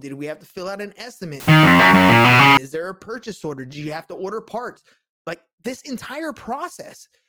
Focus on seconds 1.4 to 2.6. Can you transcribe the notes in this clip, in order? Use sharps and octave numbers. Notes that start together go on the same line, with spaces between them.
D#3
F2
F#2
F#2
A#2
B2
C#3